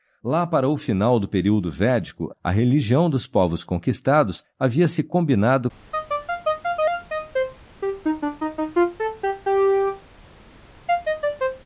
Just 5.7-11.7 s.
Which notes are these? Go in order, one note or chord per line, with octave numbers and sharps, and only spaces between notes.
D#5
D5
F5
D#5
F5
D#5
F5
D#5
C5
G4
D#4
D4
D#4
D#4
F4
A4
G4
G4
F5
D#5
D5
C5